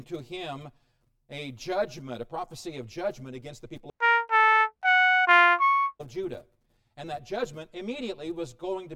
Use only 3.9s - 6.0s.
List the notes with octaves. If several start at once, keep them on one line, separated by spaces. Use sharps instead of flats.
A#4
A4
F#5
F4
C#6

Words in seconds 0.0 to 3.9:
to him a judgment, a prophecy of judgment against the people